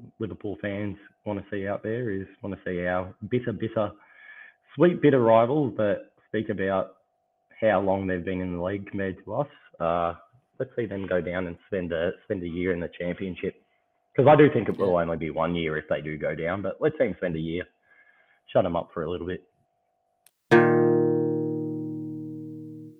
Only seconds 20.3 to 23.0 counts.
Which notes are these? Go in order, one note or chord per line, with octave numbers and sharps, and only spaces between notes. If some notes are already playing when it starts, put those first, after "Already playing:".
A#2 D#3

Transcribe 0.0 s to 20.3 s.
Liverpool fans want to see out there is want to see our bitter, bitter, sweet, bitter rivals that speak about how long they've been in the league compared to us. Uh, let's see them go down and spend a spend a year in the championship. Because I do think it will only be one year if they do go down, but let's see them spend a year. Shut them up for a little bit.